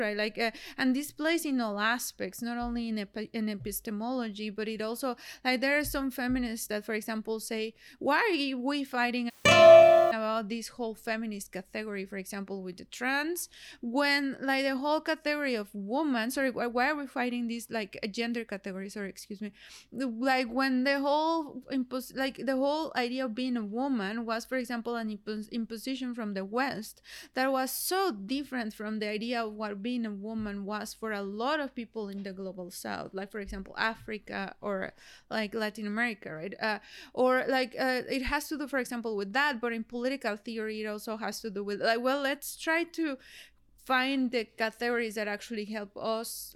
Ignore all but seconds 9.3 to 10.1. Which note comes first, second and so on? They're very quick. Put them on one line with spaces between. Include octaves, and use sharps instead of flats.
D5 E5 F4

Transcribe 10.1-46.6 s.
about this whole feminist category for example with the trans? When like the whole category of woman sorry why are we fighting this like a gender category? Sorry excuse me. Like when the whole impos- like the whole idea of being a woman was for example an impos- imposition from the West that was so different from the idea of what being a woman was for a lot of people in the global South, like for example Africa or like Latin America, right? Uh, or like uh, it has to do, for example, with that, but in political theory, it also has to do with like, well, let's try to find the categories that actually help us